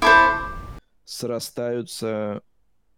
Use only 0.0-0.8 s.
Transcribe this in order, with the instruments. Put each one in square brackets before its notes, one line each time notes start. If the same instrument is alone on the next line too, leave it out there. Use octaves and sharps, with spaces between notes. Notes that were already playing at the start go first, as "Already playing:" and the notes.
[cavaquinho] E4 A4 C5 D6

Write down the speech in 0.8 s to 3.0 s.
срастаются